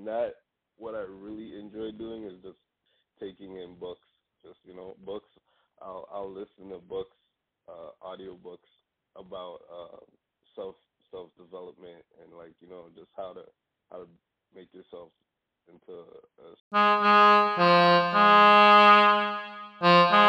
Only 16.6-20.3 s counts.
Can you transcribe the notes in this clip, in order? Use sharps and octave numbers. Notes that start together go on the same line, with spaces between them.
G#3
G#3
F3
G#3
F3
G#3